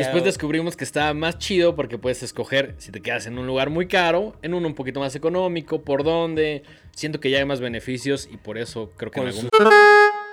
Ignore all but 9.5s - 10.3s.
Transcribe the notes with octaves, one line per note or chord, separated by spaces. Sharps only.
A4
G#3
A3
G#4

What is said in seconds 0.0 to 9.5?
Después o- descubrimos que estaba más chido porque puedes escoger si te quedas en un lugar muy caro, en uno un poquito más económico, por dónde. Siento que ya hay más beneficios y por eso creo que con en algún sus